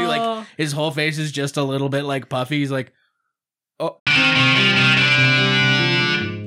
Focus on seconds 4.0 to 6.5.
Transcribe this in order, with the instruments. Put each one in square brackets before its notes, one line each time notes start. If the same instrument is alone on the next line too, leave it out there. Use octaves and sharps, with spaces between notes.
[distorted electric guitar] D3
[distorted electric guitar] D#3 [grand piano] C4
[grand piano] C3 [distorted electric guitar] D#3
[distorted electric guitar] F3 [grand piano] G3
[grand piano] C3 [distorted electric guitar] D#3
[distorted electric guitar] D3 [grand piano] C4
[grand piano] C3
G3
C3
F3
G#3
G#2